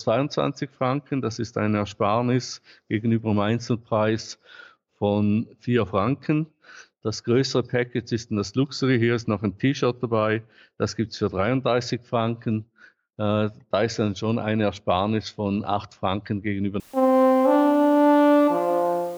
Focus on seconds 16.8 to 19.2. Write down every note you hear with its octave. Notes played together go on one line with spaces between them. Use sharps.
C4
D4
F3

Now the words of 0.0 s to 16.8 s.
22 Franken. Das ist ein Ersparnis gegenüber dem Einzelpreis von 4 Franken. Das größere Package ist dann das Luxury. Hier ist noch ein T-Shirt dabei. Das gibt's für 33 Franken. Äh, da ist dann schon eine Ersparnis von acht Franken gegenüber